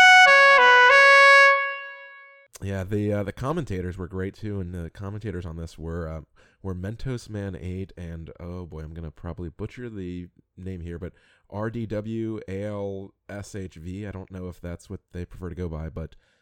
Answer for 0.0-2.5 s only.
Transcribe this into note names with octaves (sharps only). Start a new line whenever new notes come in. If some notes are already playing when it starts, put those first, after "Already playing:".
Already playing: F#5
C#5
B4
C#5